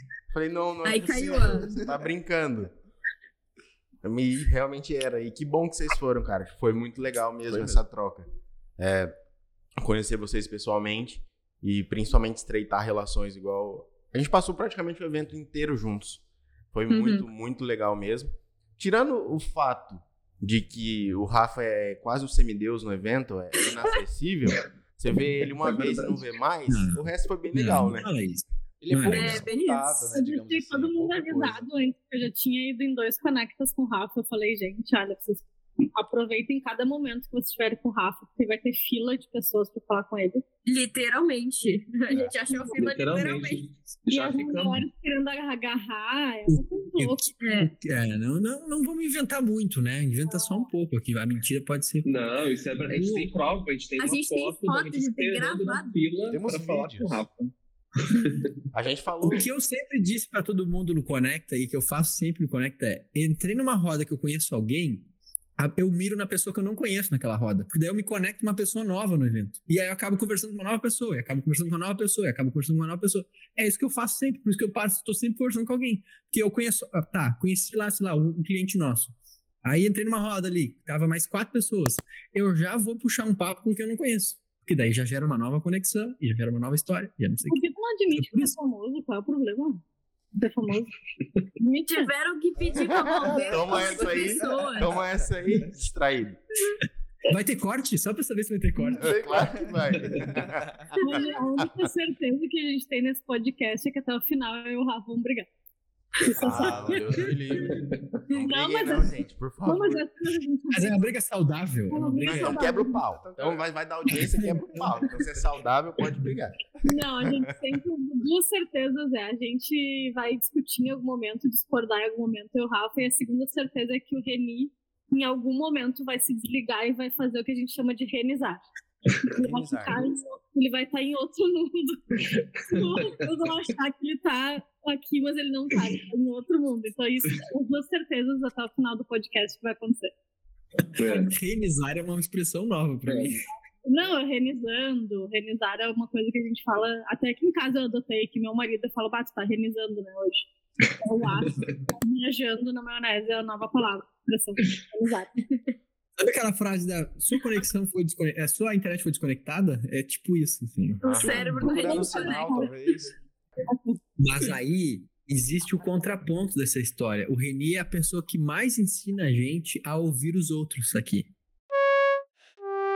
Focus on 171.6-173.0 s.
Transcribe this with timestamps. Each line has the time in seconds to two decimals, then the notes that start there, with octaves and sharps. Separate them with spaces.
171.72 C#5
172.60 G4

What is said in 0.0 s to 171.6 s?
Falei, não, não é Aí possível. caiu Você tá brincando. E realmente era. E que bom que vocês foram, cara. Foi muito legal mesmo Foi essa troca. É, conhecer vocês pessoalmente e principalmente estreitar relações igual. A gente passou praticamente o evento inteiro juntos. Foi Uhum. muito, muito legal mesmo. Tirando o fato de que o Rafa é quase um semideus no evento, é inacessível. Você vê ele uma É vez e não vê mais, Não. o resto foi bem legal, não, né? não fala isso. Ele é é, bem isso. né? Eu Digamos deixei assim. todo mundo pouca coisa. avisado antes, que eu já tinha ido em dois conectas com o Rafa. Eu falei, gente, olha, vocês aproveitem cada momento que vocês estiverem com o Rafa, porque vai ter fila de pessoas para falar com ele. Literalmente. A gente achou fila literalmente. Literalmente. E Já as ficamos. mulheres querendo agarrar, é uma coisa louca. É. É, não, não, não vamos inventar muito, né? Inventa só um pouco aqui. A mentira pode ser. Não, isso é. A gente tem prova, a gente tem A uma gente tem foto foto, a gente tem na gravado. fila Temos pra falar vídeos. com o Rafa. A gente falou. O que eu sempre disse pra todo mundo no Conecta e que eu faço sempre no Conecta é: entrei numa roda que eu conheço alguém, eu miro na pessoa que eu não conheço naquela roda. Porque daí eu me conecto com uma pessoa nova no evento. E aí eu acabo conversando com uma nova pessoa, e acabo conversando com uma nova pessoa, e acabo conversando com uma nova pessoa. É isso que eu faço sempre, por isso que eu passo, estou sempre conversando com alguém. Porque eu conheço, ah, tá, conheci lá, sei lá, um, um cliente nosso. Aí entrei numa roda ali, tava mais quatro pessoas. Eu já vou puxar um papo com quem eu não conheço. Porque daí já gera uma nova conexão, e já gera uma nova história, e já não sei o Por que tu não admite que é famoso? Qual é o problema? Você é famoso? Admite. Tiveram que pedir pra volver Toma essa aí. pessoas. Toma essa aí, distraído. Vai ter corte? Só pra saber se vai ter corte. Claro que vai. A única certeza que a gente tem nesse podcast é que até o final eu e o Rafa vamos brigar. É Ah, Deus me livre. Não Não, mas não, gente, por favor. Não, mas essa coisa a gente Mas é uma briga saudável. É uma briga... Então quebra o pau. Então vai, vai dar audiência, quebra o pau. Então se é saudável, pode brigar. Não, a gente sempre. Duas certezas é: a gente vai discutir em algum momento, discordar em algum momento, eu e Rafa, e a segunda certeza é que o Reni, em algum momento, vai se desligar e vai fazer o que a gente chama de renizar. Ele vai, ficar ele vai estar em outro mundo. As pessoas vão achar que ele tá aqui, mas ele não tá, ele tá em outro mundo. Então, isso são duas certezas até o final do podcast que vai acontecer. É. Renizar é uma expressão nova pra mim. Não, é renizando. Renizar é uma coisa que a gente fala. Até aqui em casa eu adotei que meu marido fala, bah, tu tá renizando, né, hoje. Eu acho. Viajando na maionese é a nova palavra. Expressão. Renizar. Sabe aquela frase da sua conexão foi desconectada? sua internet foi desconectada? É tipo isso, assim. O cérebro não reinicia, né? sinal, talvez. Mas aí existe o contraponto dessa história. O Reni é a pessoa que mais ensina a gente a ouvir os outros aqui.